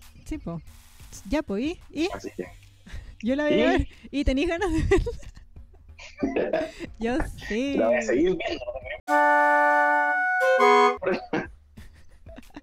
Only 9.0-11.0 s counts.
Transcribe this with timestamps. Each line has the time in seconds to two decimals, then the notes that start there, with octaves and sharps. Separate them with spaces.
9.08 D4 F#5
10.41 C5
10.59 B3 G#4 C6 C#6